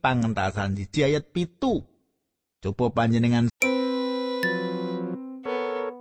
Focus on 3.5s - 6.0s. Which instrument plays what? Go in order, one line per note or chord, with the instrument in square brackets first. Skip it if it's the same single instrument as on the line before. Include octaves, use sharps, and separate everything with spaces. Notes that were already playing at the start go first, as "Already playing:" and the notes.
[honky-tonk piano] C4 [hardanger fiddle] B4 [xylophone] D7
[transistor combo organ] F3 F#3 [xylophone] A6
[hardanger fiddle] B3 [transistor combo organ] A4 A#4 C#5